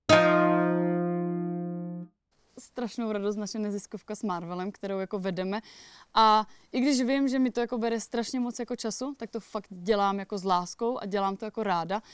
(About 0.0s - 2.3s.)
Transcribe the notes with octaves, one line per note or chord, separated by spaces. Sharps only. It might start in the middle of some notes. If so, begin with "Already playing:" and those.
F3 D#4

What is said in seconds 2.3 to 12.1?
strašnou radost naše neziskovka s Marvelem, kterou jako vedeme. A i když vím, že mi to jako bere strašně moc jako času, tak to fakt dělám jako s láskou a dělám to jako ráda.